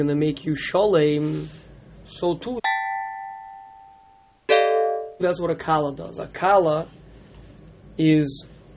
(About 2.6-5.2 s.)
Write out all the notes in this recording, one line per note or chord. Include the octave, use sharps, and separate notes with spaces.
G5 A5 A6 B6
G4 A4 D5 D#5 F5